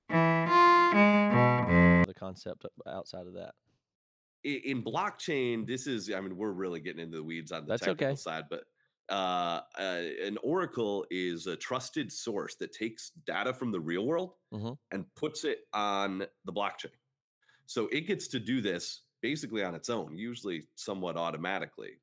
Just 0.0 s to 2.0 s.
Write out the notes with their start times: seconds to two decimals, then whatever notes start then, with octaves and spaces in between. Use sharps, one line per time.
0.11 E3
0.49 F4
0.95 G#3
1.30 B2
1.66 F2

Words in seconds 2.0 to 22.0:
the concept outside of that. in blockchain. This is, I mean, we're really getting into the weeds on the That's technical okay. side, but uh, uh, an Oracle is a trusted source that takes data from the real world Mhm. and puts it on the blockchain. So it gets to do this basically on its own, usually somewhat automatically.